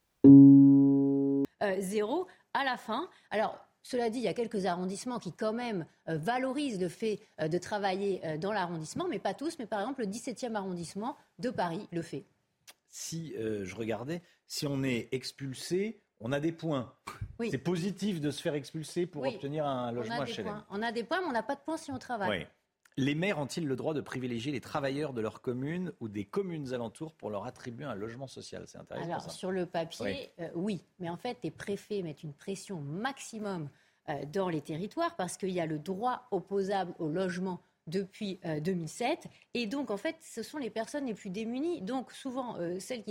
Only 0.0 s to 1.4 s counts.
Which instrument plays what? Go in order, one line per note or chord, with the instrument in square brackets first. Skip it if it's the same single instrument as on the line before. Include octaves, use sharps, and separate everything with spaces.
[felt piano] C#3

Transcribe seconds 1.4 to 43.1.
0 mmh. euh, à la fin. Alors, cela dit, il y a quelques arrondissements qui quand même euh, valorisent le fait de travailler dans l'arrondissement, mais pas tous. Mais par exemple, le 17e arrondissement de Paris le fait. Si je regardais, si on est expulsé, on a des points. C'est positif de se faire expulser pour obtenir un logement HLM. On a des points, mais on n'a pas de points si on travaille. Les maires ont-ils le droit de privilégier les travailleurs de leur commune ou des communes alentours pour leur attribuer un logement social? C'est intéressant. Alors, sur le papier, euh, oui. Mais en fait, les préfets mettent une pression maximum euh, dans les territoires parce qu'il y a le droit opposable au logement depuis 2007. Et donc, en fait, ce sont les personnes les plus démunies, donc souvent celles qui